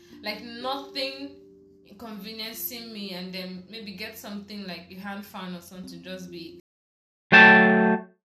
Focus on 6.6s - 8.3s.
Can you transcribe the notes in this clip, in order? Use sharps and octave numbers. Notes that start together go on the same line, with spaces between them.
F#3 A3 G5 A5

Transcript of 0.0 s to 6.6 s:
Like nothing inconveniencing me and then maybe get something like a hand fan or something just be